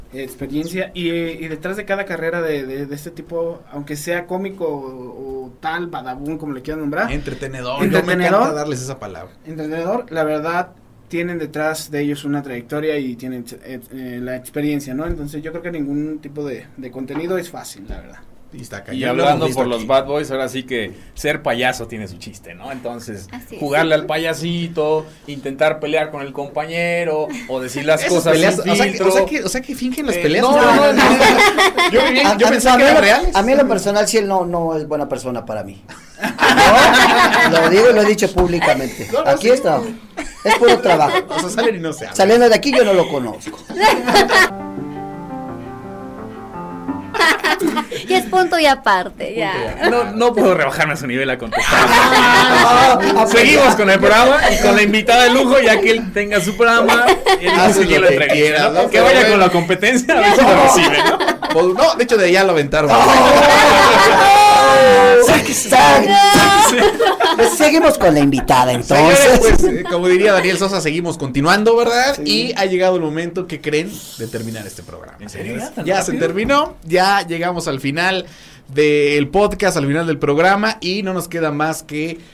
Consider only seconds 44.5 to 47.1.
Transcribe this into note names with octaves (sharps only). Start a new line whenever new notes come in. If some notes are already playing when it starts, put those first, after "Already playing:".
Already playing: A#2 G3 G4
D4
D3
G4
F3
C4
A#2
G4
G3
C4
A2
G4
F3
C4
G2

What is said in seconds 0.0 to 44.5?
experiencia y, y detrás de cada carrera de, de- de este tipo, aunque sea cómico o, tal, badabun, como le quieran nombrar, Entretenedor. Yo me Entretenedor. encanta darles esa palabra. entretenedor, la verdad tienen detrás de ellos una trayectoria y tienen eh, eh, la experiencia, ¿no? Entonces yo creo que ningún tipo de, de contenido es fácil, la verdad. Y está hablando por los aquí. Bad Boys, ahora sí que ser payaso tiene su chiste, ¿no? Entonces, jugarle al payasito, intentar pelear con el compañero o decir las cosas peleas, sin o sea, que, o, sea que, o sea que fingen las Eh, peleas. no, no, no. Yo, A- yo a- pensé a que mí eran lo- reales. A mí en lo personal, sí, él no, no es buena persona para mí. No, lo digo y lo he dicho públicamente. No, no, Aquí sí. está. Es puro trabajo. O sea, salen y no se hablan. Saliendo de aquí yo no lo conozco.